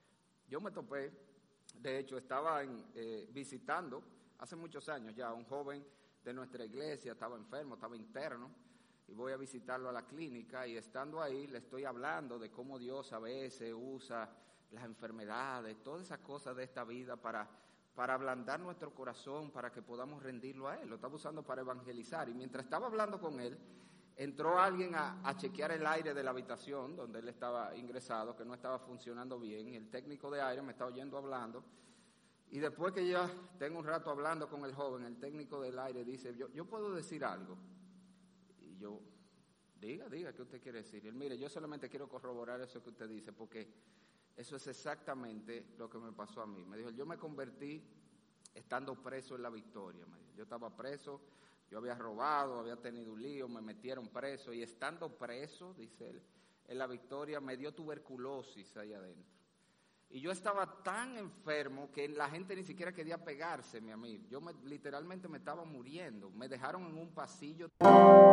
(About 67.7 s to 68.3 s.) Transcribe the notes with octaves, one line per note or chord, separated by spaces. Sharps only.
F3 G3 C4